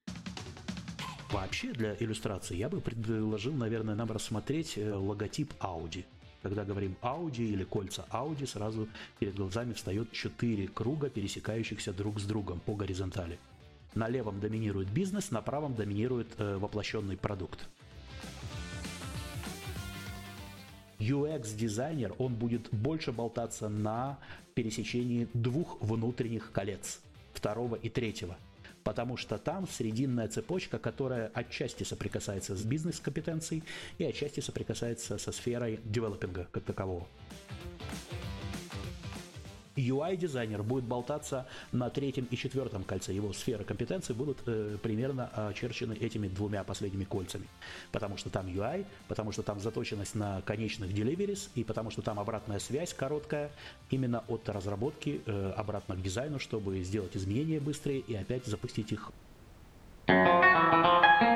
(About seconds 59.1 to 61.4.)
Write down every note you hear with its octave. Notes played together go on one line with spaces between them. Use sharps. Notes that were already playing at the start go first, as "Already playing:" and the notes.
F#2
F3
F#4
E3
E3
F3
G#5
A#3